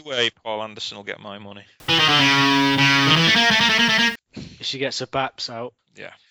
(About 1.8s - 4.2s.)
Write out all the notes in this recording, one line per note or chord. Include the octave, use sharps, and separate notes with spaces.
E3
D#3
D3
C#3
C#3
D#3
E3
A3
A#3
A3
A#3
A3
A#3
A3
A#3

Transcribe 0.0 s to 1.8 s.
way Paul Anderson will get my money.